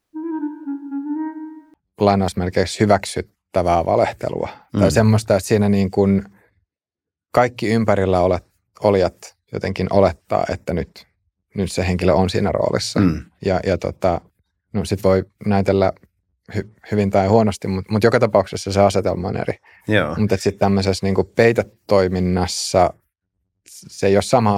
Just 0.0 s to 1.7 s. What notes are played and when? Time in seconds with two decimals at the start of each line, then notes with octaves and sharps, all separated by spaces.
0.15 D#4
0.23 E4
0.31 D#4
0.40 D4
0.66 C#4
0.91 C#4
1.04 D4
1.16 D#4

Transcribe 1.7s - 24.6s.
lainausmerkeissä hyväksyttävää valehtelua, mm. tai semmoista, että siinä niin kuin kaikki ympärillä olet, olijat jotenkin olettaa, että nyt nyt se henkilö on siinä roolissa. Mm. Ja, ja tota, no sit voi näytellä hy, hyvin tai huonosti, mutta mut joka tapauksessa se asetelma on eri. Mutta sitten tämmöisessä niin peitetoiminnassa se ei ole sama